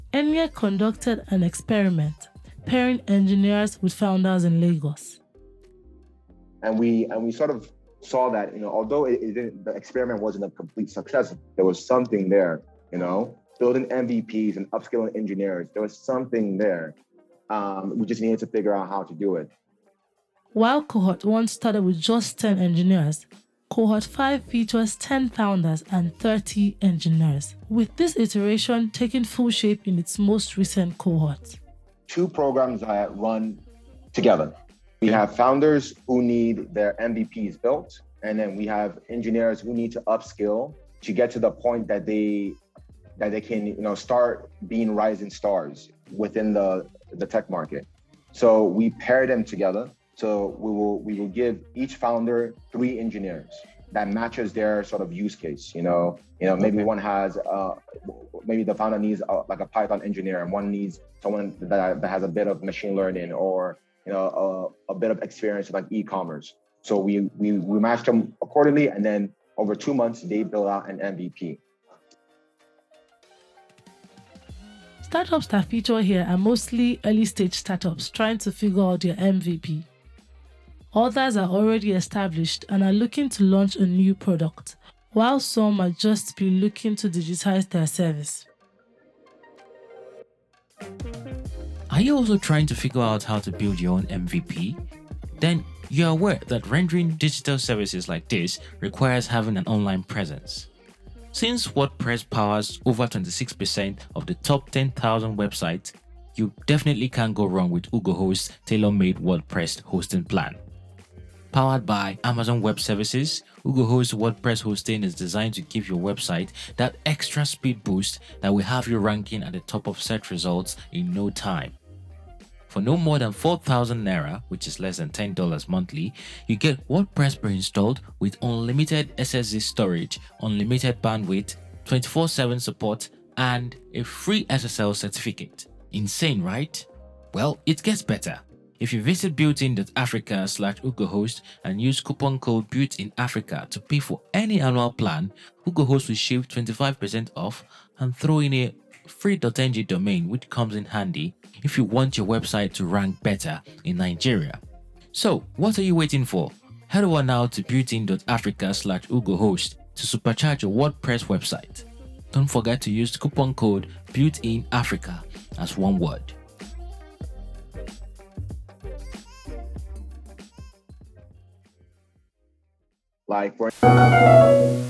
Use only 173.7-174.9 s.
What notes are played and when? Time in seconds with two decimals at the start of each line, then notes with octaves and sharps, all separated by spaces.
173.83 B2 F#5
173.97 F#5
174.03 B2
174.12 F5
174.21 B2
174.26 E5
174.40 B2 C#5
174.60 B2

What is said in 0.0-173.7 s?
Enye conducted an experiment pairing engineers with founders in Lagos. And we and we sort of saw that you know although it, it the experiment wasn't a complete success, there was something there, you know building MVPs and upskilling engineers. There was something there. Um, we just needed to figure out how to do it. While Cohort 1 started with just 10 engineers, Cohort 5 features 10 founders and 30 engineers, with this iteration taking full shape in its most recent cohort. Two programs that run together. We have founders who need their MVPs built, and then we have engineers who need to upskill to get to the point that they that they can you know start being rising stars within the the tech market. So we pair them together. So we will we will give each founder three engineers that matches their sort of use case. You know, you know maybe one has uh, maybe the founder needs a, like a Python engineer, and one needs someone that, that has a bit of machine learning or you know a, a bit of experience with like e-commerce. So we we we match them accordingly, and then over two months they build out an MVP. Startups that feature here are mostly early stage startups trying to figure out their MVP. Others are already established and are looking to launch a new product, while some might just be looking to digitize their service. Are you also trying to figure out how to build your own MVP? Then you're aware that rendering digital services like this requires having an online presence. Since WordPress powers over 26% of the top 10,000 websites, you definitely can't go wrong with WhoGoHost's tailor-made WordPress hosting plan. Powered by Amazon Web Services, WhoGoHost WordPress hosting is designed to give your website that extra speed boost that will have you ranking at the top of search results in no time. For no more than 4,000 Naira, which is less than $10 monthly, you get WordPress pre-installed with unlimited SSD storage, unlimited bandwidth, 24-7 support, and a free SSL certificate. Insane, right? Well, it gets better. If you visit builtin.africa slash whogohost and use coupon code builtinafrica to pay for any annual plan, WhoGoHost will shave 25% off and throw in a free.ng domain which comes in handy if you want your website to rank better in Nigeria. So, what are you waiting for? Head over now to builtin.africa slash whogohost to supercharge your WordPress website. Don't forget to use coupon code BuiltInAfrica as one word. Like for